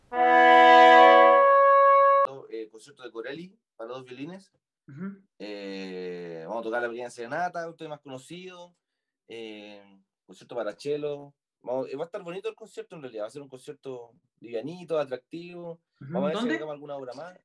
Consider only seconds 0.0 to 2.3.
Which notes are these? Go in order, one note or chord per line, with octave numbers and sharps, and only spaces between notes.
B3 E4
C#5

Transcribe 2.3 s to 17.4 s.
el concierto de Corelli para dos violines. vamos a tocar la pequeña serenata, un tema más conocido concierto para Chelo. va a estar bonito el concierto en realidad, va a ser un concierto livianito, atractivo. Vamos a ver si sacamos alguna obra más.